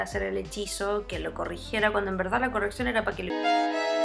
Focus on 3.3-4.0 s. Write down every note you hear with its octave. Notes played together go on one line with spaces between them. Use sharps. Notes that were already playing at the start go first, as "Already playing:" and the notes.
Already playing: B3 D#4 G#4
F5
E5